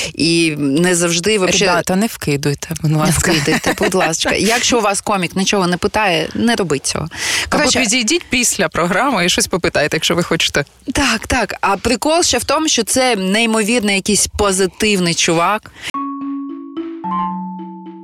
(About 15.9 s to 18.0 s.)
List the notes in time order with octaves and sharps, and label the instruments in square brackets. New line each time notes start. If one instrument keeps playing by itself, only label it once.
[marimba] C#4 [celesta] C#6
[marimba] C#4
E4
E4
[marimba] F#3 [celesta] A5
[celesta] C6
A5
[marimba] F#3
E4
E4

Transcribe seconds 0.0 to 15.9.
І не завжди вообще. Ребята, не вкидуйте, будь Не вкидуйте, будь ласка. Якщо у вас комік нічого не питає, не робіть цього. Або підійдіть після програми і щось попитайте, якщо ви хочете. Так, так. А прикол ще в тому, що це неймовірно якийсь позитивний чувак,